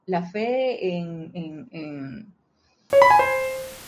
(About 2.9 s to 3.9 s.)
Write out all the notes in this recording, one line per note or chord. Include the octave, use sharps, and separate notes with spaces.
C#5
B5
G#5
C5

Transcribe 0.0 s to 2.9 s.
La fe en, en,